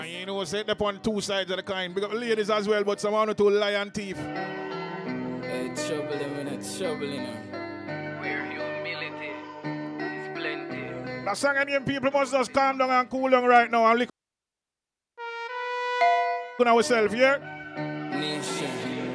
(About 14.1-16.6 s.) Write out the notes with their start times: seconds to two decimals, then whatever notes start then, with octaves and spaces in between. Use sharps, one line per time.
15.19 A#4
15.49 B4
16.01 F5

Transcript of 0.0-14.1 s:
And you know, set up on two sides of the coin. Big up ladies as well, but some one or two lion thief. Hey, trouble them in a trouble, you know. Where humility is plenty. The song and people must just calm down and cool down right now and look